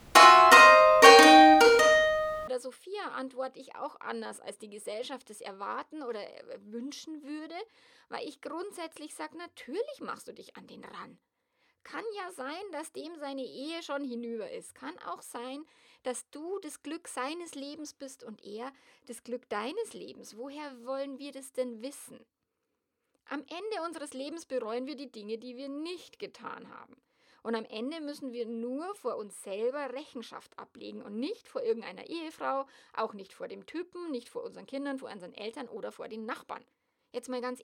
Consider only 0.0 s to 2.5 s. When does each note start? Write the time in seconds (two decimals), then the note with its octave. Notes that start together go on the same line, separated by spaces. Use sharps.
0.15 F4 F#4 E5 G#5
0.51 C5 D#5 F5 A#5
1.02 A#4 C#5 G5 G#5
1.19 D#4 G5
1.61 A#4
1.79 D#5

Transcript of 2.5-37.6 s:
der Sophia antworte ich auch anders, als die Gesellschaft es erwarten oder wünschen würde, weil ich grundsätzlich sage, natürlich machst du dich an den ran. Kann ja sein, dass dem seine Ehe schon hinüber ist. Kann auch sein, dass du das Glück seines Lebens bist und er das Glück deines Lebens. Woher wollen wir das denn wissen? Am Ende unseres Lebens bereuen wir die Dinge, die wir nicht getan haben. Und am Ende müssen wir nur vor uns selber Rechenschaft ablegen und nicht vor irgendeiner Ehefrau, auch nicht vor dem Typen, nicht vor unseren Kindern, vor unseren Eltern oder vor den Nachbarn. Jetzt mal ganz